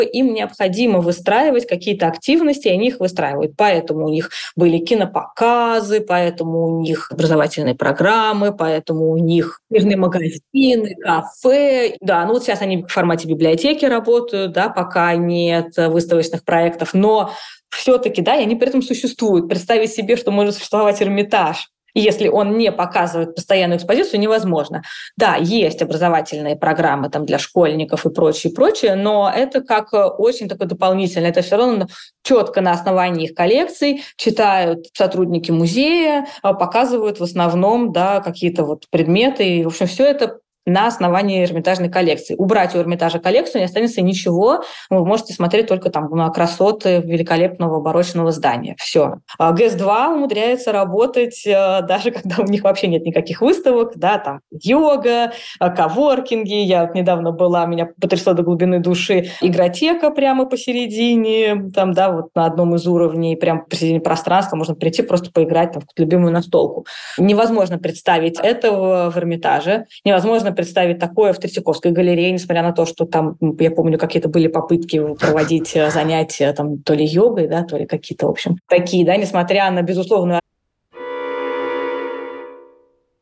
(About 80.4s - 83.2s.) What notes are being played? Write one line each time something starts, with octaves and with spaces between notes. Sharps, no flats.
C#4 F4 G#4 A#4 B4 D5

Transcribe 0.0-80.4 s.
им необходимо выстраивать какие-то активности, и они их выстраивают. Поэтому у них были кинопоказы, поэтому у них образовательные программы, поэтому у них книжные магазины, кафе. Да, ну вот сейчас они в формате библиотеки работают, да, пока нет выставочных проектов, но все-таки, да, и они при этом существуют. Представить себе, что может существовать Эрмитаж, если он не показывает постоянную экспозицию, невозможно. Да, есть образовательные программы там для школьников и прочее, прочее, но это как э, очень такое дополнительное. Это все равно четко на основании их коллекций читают сотрудники музея, а показывают в основном да, какие-то вот предметы. И, в общем, все это на основании Эрмитажной коллекции. Убрать у Эрмитажа коллекцию не останется ничего. Вы можете смотреть только там на красоты великолепного барочного здания. Все. А ГЭС-2 умудряется работать э, даже когда у них вообще нет никаких выставок, да, там йога, э, коворкинги. Я вот недавно была, меня потрясло до глубины души игротека прямо посередине, там, да, вот на одном из уровней, прямо посередине пространства можно прийти просто поиграть там, в любимую настолку. Невозможно представить этого в Эрмитаже, невозможно представить такое в Третьяковской галерее, несмотря на то, что там, я помню, какие-то были попытки проводить э, занятия там то ли йогой, да, то ли какие-то, в общем, такие, да, несмотря на безусловную